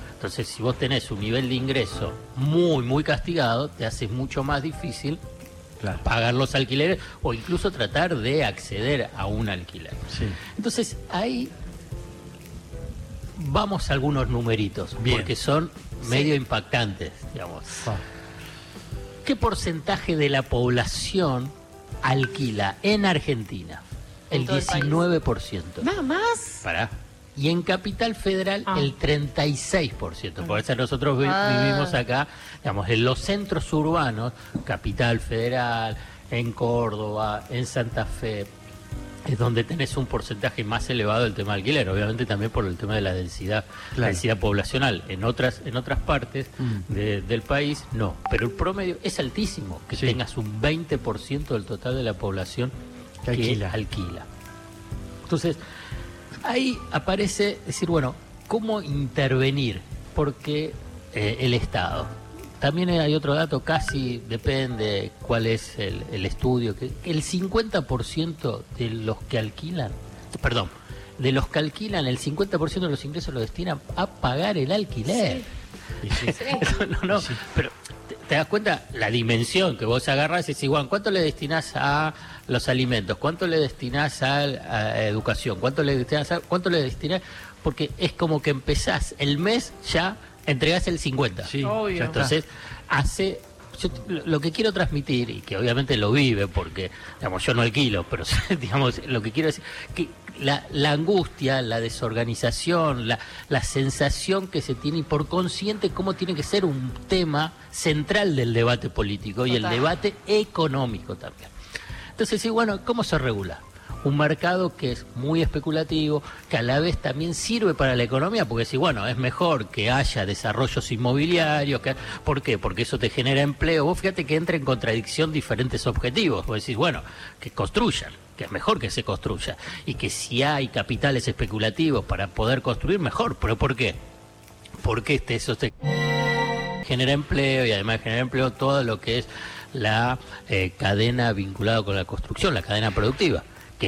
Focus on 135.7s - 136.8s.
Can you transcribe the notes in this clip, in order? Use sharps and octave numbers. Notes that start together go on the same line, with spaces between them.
D3 F#3 A#3 C4 A#4 B6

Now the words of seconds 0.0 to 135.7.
Entonces, si vos tenés un nivel de ingreso muy, muy castigado, te hace mucho más difícil Claro. pagar los alquileres o incluso tratar de acceder a un alquiler. Sí. Entonces, ahí vamos a algunos numeritos, Bien. porque son medio impactantes, digamos. ¿Qué porcentaje de la población alquila en Argentina? En El todo el país. 19%. Nada más. Pará. Y en Capital Federal Ah. el 36%. Por eso nosotros vi- Ah. vivimos acá, digamos, en los centros urbanos, Capital Federal, en Córdoba, en Santa Fe, es donde tenés un porcentaje más elevado del tema de alquiler, obviamente también por el tema de la densidad, Claro. la densidad poblacional. En otras, en otras partes Mm. de- del país, no. Pero el promedio es altísimo, que Sí. tengas un 20% del total de la población Que alquila. alquila. Entonces, ahí aparece decir, bueno, ¿cómo intervenir? Porque eh, el Estado. También hay otro dato, casi depende cuál es el, el estudio, que el 50% de los que alquilan, perdón, de los que alquilan, el 50% de los ingresos lo destinan a pagar el alquiler. Y sí. no, no, pero te, das cuenta la dimensión que vos agarras y decís, Juan, ¿cuánto le destinás a los alimentos? ¿Cuánto le destinás a, a educación? ¿Cuánto le destinás a, cuánto le destinás? Porque es como que empezás el mes ya entregás el 50. Sí, Obvio. Entonces, hace yo lo que quiero transmitir y que obviamente lo vive porque digamos yo no alquilo pero digamos lo que quiero decir que la, la angustia la desorganización la, la sensación que se tiene y por consciente cómo tiene que ser un tema central del debate político y el debate económico también. Entonces sí bueno cómo se regula un mercado que es muy especulativo, que a la vez también sirve para la economía, porque si bueno, es mejor que haya desarrollos inmobiliarios, que, ¿por qué? Porque eso te genera empleo. Vos fíjate que entra en contradicción diferentes objetivos. Vos decís, bueno, que construyan, que es mejor que se construya, y que si hay capitales especulativos para poder construir, mejor. ¿Pero por qué? porque este, eso te